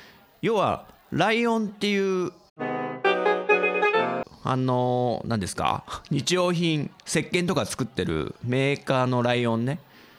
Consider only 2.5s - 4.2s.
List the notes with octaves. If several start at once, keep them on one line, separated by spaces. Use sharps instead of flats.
C3 D#3 G#3 B3
F#3 B3 D#4 G4
G#4
F#3 B3 D4 G#4
G#4
G#4
G#4
C3 F3 A#3 D#4 A4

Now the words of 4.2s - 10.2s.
あの、何ですか？日用品、石鹸とか作ってるメーカーのライオンね。